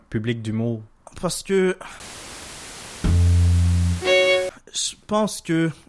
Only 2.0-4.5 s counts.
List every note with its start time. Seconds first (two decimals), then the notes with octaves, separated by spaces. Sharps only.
3.04 F2
4.02 F#4 C#5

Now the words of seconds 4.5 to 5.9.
je pense que